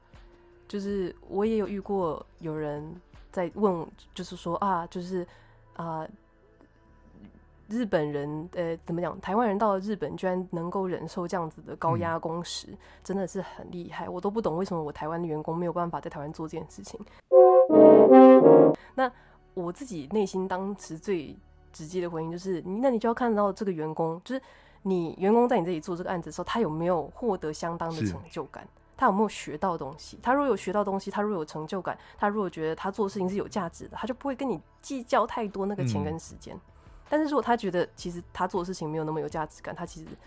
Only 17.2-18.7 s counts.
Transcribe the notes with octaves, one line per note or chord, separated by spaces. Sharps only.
F#4 C5
G2 C#3 G#3 A3 D#4
C4 G4
D3 D#3 F3 A#3 C#4 F#4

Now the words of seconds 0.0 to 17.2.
嗯、就是我也有遇过有人在问，就是说啊，就是啊、呃，日本人呃怎么讲？台湾人到了日本，居然能够忍受这样子的高压工时，嗯、真的是很厉害。我都不懂为什么我台湾的员工没有办法在台湾做这件事情。